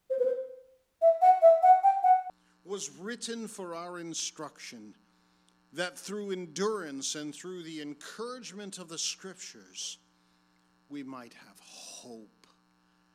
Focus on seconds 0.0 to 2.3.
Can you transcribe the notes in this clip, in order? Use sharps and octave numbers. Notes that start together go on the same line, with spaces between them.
C5
B4
C5
E5
F#5
E5
F#5
G5
F#5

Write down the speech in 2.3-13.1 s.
was written for our instruction, that through endurance and through the encouragement of the Scriptures, we might have hope.